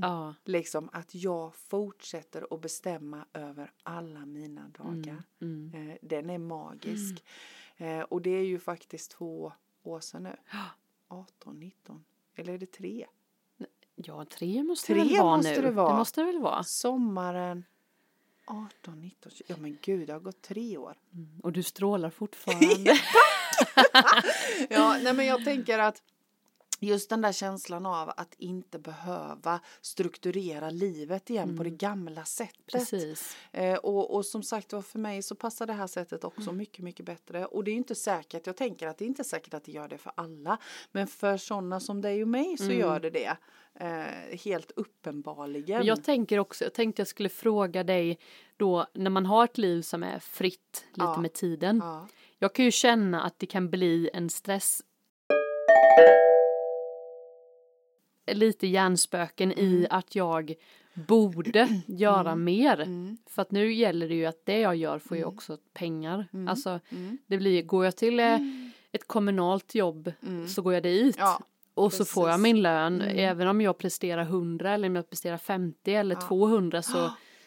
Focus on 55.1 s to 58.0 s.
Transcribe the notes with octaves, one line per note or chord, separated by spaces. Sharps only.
A4 D5
E5
G5
E5
G5
B4 E5
D5 G5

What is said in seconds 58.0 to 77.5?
lite hjärnspöken Mm. i att jag borde göra mer. Mm. För att nu gäller det ju att det jag gör får ju också pengar. Alltså det blir, går jag till eh, ett kommunalt jobb så går jag dit. Mm. Ja, och så får jag precis. min lön även om jag presterar 100 eller om jag presterar 50 eller 200 så